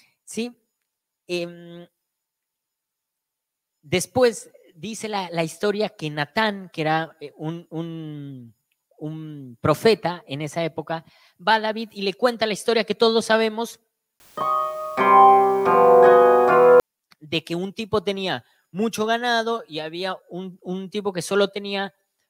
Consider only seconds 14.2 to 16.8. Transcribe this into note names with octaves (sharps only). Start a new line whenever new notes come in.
D#5 C#6
C3 G3 C6
B2 F3
F#4 D#5 G#5
E3 F4